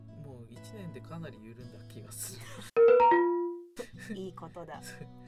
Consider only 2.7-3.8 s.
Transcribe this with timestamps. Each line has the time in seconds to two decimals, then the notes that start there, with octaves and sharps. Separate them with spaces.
2.77 A#4
2.88 B4
3.00 A#5
3.11 F4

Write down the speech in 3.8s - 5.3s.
る。いいことだ、 そう